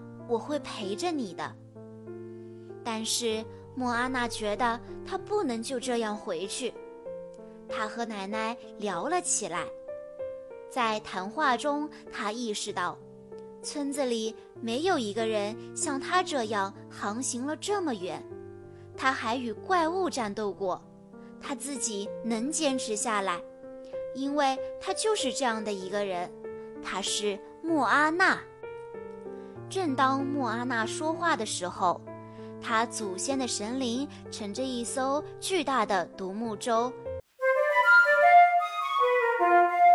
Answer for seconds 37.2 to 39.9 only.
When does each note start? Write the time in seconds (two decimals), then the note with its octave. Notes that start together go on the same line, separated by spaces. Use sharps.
37.40 C5
37.55 D5
37.71 B5
37.85 F6
38.05 D5
38.22 F5
38.60 D#6
38.82 C#6
39.01 B4
39.20 A#4
39.39 F4
39.69 F5